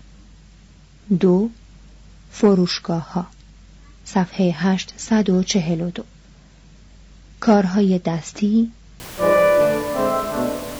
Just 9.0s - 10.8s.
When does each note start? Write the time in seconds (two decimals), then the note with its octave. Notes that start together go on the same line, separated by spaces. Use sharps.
9.19 G#2 F3 G#3 B4 D5
9.57 D3 A3 D4
9.94 D3 G#3 C4 C5 E5
10.31 B2 A3 D4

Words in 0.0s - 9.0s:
دو فروشگاه ها صفحه 842 کارهای دستی